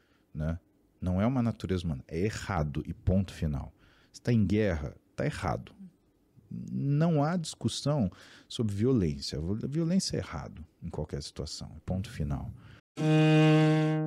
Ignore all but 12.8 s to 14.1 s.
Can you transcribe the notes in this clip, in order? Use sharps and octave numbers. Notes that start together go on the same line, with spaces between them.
D#3